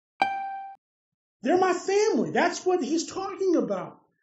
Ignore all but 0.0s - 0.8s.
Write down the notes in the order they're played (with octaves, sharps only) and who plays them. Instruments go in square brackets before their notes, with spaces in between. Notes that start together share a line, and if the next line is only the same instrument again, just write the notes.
[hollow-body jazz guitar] G5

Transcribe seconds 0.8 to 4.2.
They're my family. That's what he's talking about.